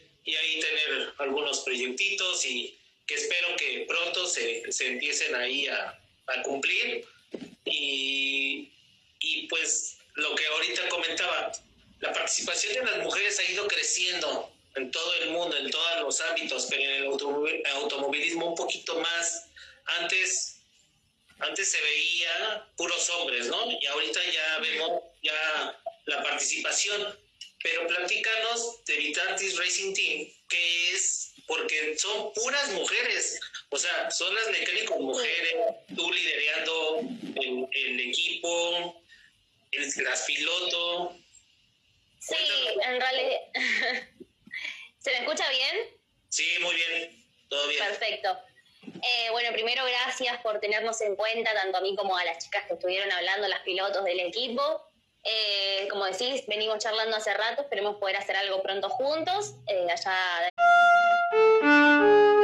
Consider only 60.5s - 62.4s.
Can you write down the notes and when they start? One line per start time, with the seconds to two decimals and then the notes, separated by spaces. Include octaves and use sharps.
60.60 F5
61.32 A4
61.63 D4
62.00 G#4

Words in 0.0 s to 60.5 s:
y, ahí tener algunos proyectitos y que espero que pronto se, se empiecen ahí a, a cumplir y, y pues lo que ahorita comentaba, la participación de las mujeres ha ido creciendo en todo el mundo, en todos los ámbitos, pero en el automovilismo un poquito más. Antes, antes se veía puros hombres, ¿no? Y ahorita ya vemos ya la participación. Pero platícanos de Vitatis Racing Team, que es porque son puras mujeres, o sea, son las mecánicos mujeres, tú liderando el, el equipo, el, las piloto. Sí, en realidad. ¿Se me escucha bien? Sí, muy bien, todo bien. Perfecto. Eh, bueno, primero gracias por tenernos en cuenta, tanto a mí como a las chicas que estuvieron hablando, las pilotos del equipo. Eh, como decís, venimos charlando hace rato, esperemos poder hacer algo pronto juntos, eh, allá